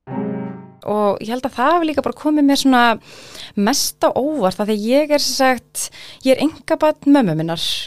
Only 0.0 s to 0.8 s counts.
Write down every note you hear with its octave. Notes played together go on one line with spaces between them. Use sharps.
G#2 C3 F#3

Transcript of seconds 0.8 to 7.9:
og ég held að það hefur líka bara komið mér svona mest á óvart af því að ég er sem sagt, ég er engabat mömmu minnar.